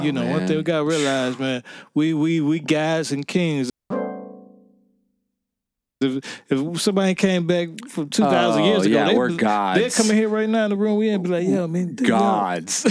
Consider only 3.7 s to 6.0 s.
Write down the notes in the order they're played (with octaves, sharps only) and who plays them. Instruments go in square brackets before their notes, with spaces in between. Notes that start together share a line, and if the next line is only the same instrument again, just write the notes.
[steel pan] G3 A3 B3 C#4 C5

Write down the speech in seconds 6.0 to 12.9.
If if somebody came back from two thousand Oh, years ago, yeah, they, we're They're coming here right now in the room. We ain't be like, yo, man, dude, gods.